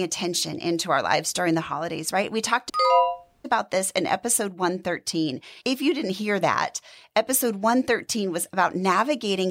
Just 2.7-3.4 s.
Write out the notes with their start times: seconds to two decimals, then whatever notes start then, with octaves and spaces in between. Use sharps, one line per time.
2.74 D#6
2.79 C5
2.85 B5
2.90 F5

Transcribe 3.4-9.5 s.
about this in episode 113. If you didn't hear that, episode 113 was about navigating